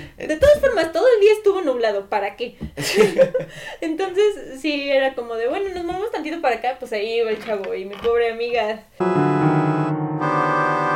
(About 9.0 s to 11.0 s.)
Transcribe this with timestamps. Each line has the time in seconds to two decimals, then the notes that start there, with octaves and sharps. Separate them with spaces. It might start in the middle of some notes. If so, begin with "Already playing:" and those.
Already playing: F3 F#3 G#4 B4 E5
9.15 D3
9.41 D#3
10.20 B3 D4 G4 C5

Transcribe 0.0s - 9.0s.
De todas formas, todo el día estuvo nublado, ¿para qué? Entonces, sí, era como de, bueno, nos movemos tantito para acá, pues ahí iba el chavo y mi pobre amiga